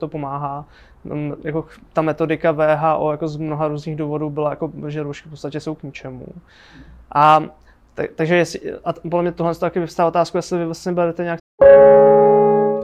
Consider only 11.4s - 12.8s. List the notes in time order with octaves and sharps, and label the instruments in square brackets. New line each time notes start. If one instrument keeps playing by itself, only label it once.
[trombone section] D#3 A3 G#4 [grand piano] C#5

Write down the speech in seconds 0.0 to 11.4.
to pomáhá. Jako ta metodika VHO jako z mnoha různých důvodů byla, jako, že roušky v podstatě jsou k ničemu. A tak, takže jestli, a podle mě tohle taky vyvstává otázku, jestli vy vlastně berete nějak